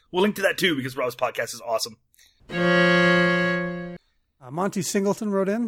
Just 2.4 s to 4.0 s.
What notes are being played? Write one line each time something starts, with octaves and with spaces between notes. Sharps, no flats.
F3 C#5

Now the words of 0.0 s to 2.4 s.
We'll link to that too because Rob's podcast is awesome.